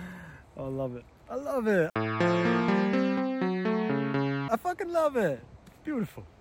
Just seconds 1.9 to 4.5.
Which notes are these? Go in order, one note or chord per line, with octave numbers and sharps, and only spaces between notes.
A2
F3
A#3
G3
C4
C4
F#3
A3
C#3
C#3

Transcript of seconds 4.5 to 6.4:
I fucking love it. Beautiful.